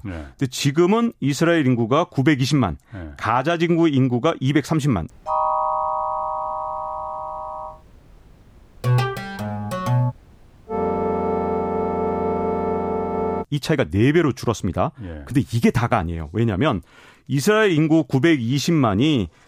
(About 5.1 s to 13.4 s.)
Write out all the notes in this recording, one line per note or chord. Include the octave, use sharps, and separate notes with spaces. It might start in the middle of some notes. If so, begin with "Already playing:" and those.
D#5 G5 A#5 B5 C#6 D#6
B2
G4
G3
G#2
F#3
B2
F2 G3 A#3 A4